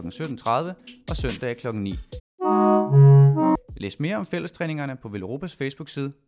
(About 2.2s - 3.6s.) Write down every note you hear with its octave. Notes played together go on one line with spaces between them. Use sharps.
G#3 D#4 F#4
C#3
F#3 C4 D#4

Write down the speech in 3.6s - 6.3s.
Læs mere om fællestræningerne på Villeuropas Facebook-side.